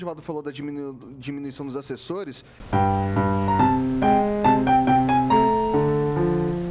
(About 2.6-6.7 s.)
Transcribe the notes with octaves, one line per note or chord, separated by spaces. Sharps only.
G2 G5
G2
A#5
C3 A5
G#3 G5
C3 A5
G5
C3 G5
G#5
A3 A#5
D3
F3